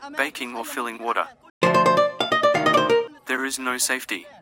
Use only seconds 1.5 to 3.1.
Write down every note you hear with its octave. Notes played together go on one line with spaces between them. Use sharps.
D2 C3 F3 C5
C5
C5
D5
F5
D#5
D5
D2 C3 D#3 F5
D#5
D5
C5
A#4